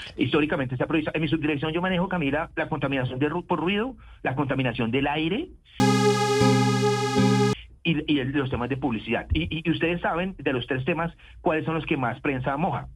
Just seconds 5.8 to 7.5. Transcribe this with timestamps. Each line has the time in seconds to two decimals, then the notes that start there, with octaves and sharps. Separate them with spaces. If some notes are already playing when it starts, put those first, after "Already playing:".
Already playing: B2 G3 C4 G#4
6.40 B2 G3 C4 G#4
7.16 B2 G3 C4